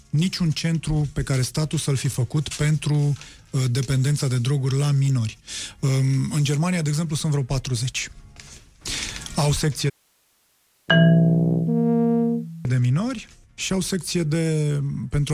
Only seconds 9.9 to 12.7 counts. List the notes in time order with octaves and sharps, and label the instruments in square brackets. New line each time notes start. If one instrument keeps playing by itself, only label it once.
[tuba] B1 [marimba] E3 G#6
[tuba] A#3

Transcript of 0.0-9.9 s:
Niciun centru pe care statul să-l fi făcut pentru uh, dependența de droguri la minori. Um, în Germania, de exemplu, sunt vreo 40. Au secție